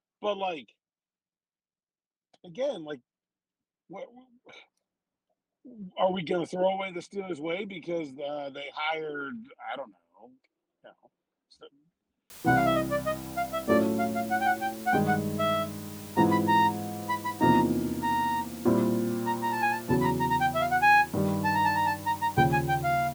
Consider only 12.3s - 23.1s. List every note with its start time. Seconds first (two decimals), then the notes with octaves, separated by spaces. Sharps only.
12.44 C2 C3 E3 F#5
12.56 F5
12.66 E5
12.75 D#5
12.91 D5
13.06 D#5
13.37 F5
13.53 E5
13.68 A2 F#3 A3 C#4 F4 D5
13.99 F5
14.15 F5
14.31 F#5
14.41 G5
14.46 F#5
14.61 G5
14.87 F#5
14.92 G2 D#3 G#3 G5
15.08 F#5
15.39 E5
16.17 G#2 E3 G#3 C4 F4 A#5
16.32 B5
16.48 A#5
17.09 B5
17.25 B5
17.41 E2 C3 F3 A#3 D#4 A#5
18.03 A#5
18.65 A#2 G3 C4 E4
19.27 A#5
19.42 A#5
19.52 A5
19.62 G#5
19.72 A5
19.88 E2 C#3 F#3 A5
20.01 B5
20.05 A#5
20.20 A#5
20.30 A#5
20.41 G5
20.55 E5
20.61 F5
20.71 F#5
20.82 G#5
21.14 G2 D#3 G3
21.44 A5
21.55 A#5
21.65 A5
21.75 A#5
21.86 A5
22.06 A#5
22.22 A#5
22.37 D#2 C#3 F3 G5
22.52 G#5
22.69 G5
22.84 F5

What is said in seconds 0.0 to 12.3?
But, like, again, like, what are we going to throw away the Steelers' way because uh, they hired, I don't know, you know